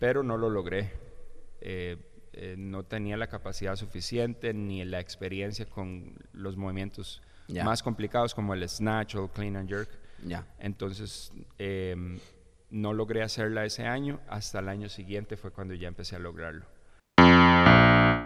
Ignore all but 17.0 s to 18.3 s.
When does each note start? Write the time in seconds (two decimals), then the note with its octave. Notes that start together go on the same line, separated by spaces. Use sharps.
17.18 F2
17.66 A#1